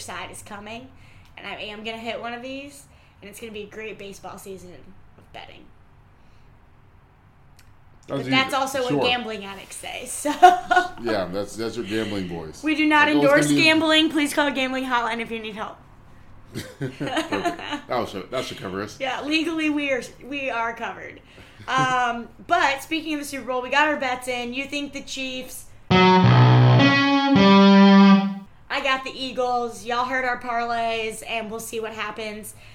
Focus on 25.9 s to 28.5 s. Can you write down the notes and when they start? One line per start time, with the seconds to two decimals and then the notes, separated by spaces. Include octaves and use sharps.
25.91 F#3
26.24 B1
26.79 C#4
27.36 G3